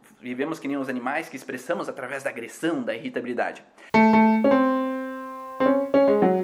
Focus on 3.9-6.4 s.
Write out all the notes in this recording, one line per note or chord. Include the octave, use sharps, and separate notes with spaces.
A3
A3
C#4
C4
C4
C#4
C#4
G#3
F#3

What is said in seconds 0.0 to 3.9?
vivemos que nem os animais que expressamos através da agressão, da irritabilidade.